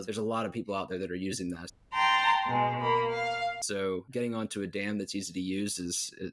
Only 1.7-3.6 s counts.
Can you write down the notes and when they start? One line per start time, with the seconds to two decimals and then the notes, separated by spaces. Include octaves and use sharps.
1.93 G5 A5 A#5 C6
2.47 B2 G#3
2.81 A#3 B5
3.10 F5